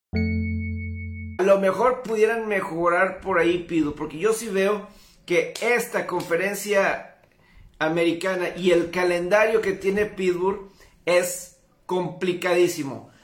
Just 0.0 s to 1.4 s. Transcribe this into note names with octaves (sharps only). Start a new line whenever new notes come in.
F2 A3 C#7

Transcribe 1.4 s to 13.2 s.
lo mejor pudieran mejorar por ahí, pido, porque yo sí veo que esta conferencia americana y el calendario que tiene Pittsburgh es complicadísimo.